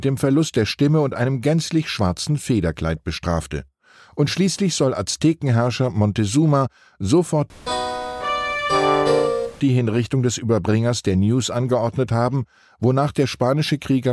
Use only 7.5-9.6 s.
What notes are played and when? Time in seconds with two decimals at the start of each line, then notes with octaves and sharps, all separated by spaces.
7.67 B3 D#4 F#4
8.23 D5
8.70 D3 D#4 G4 C5
9.06 A#3 C5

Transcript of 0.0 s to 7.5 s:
dem Verlust der Stimme und einem gänzlich schwarzen Federkleid bestrafte und schließlich soll Aztekenherrscher Montezuma sofort